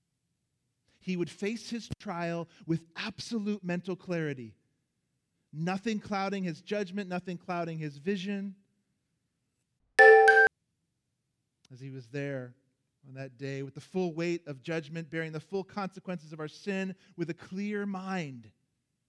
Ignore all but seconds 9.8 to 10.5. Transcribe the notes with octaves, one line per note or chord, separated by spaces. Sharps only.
A4 C5 G5 A6
G6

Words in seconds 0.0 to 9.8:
He would face his trial with absolute mental clarity. Nothing clouding his judgment, nothing clouding his vision